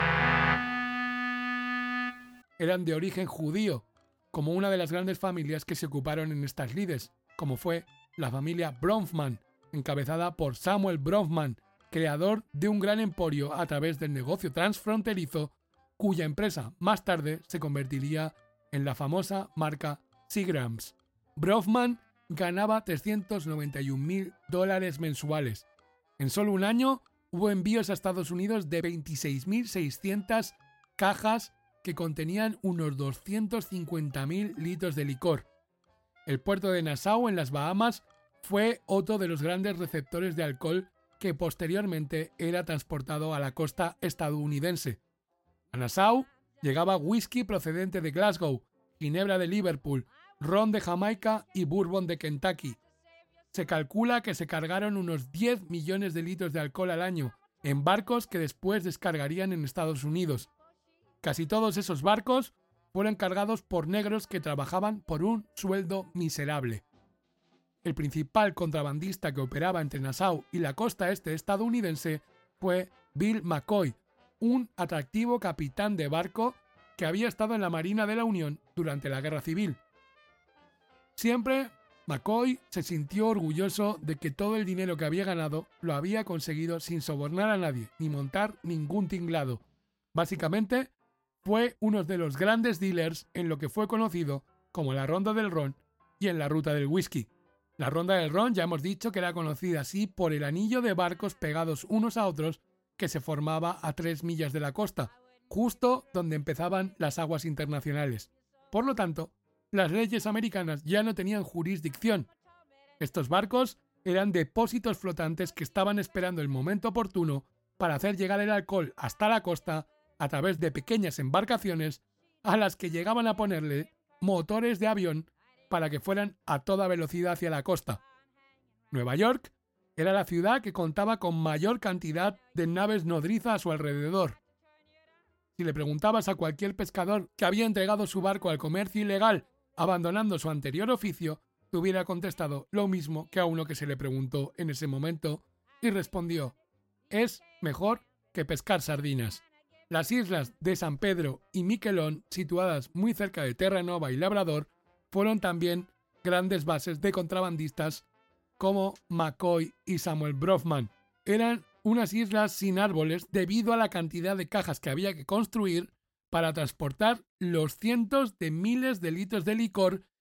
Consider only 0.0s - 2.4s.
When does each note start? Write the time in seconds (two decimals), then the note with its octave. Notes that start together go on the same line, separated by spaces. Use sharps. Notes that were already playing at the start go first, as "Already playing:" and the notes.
Already playing: D2 C#3 E3
0.17 B3